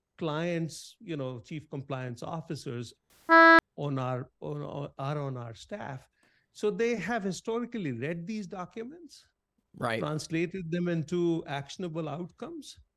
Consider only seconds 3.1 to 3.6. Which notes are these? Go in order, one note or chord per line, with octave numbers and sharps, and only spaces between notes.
E4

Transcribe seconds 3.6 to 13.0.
on our on, are on our staff. So they have historically read these documents, right, translated them into actionable outcomes,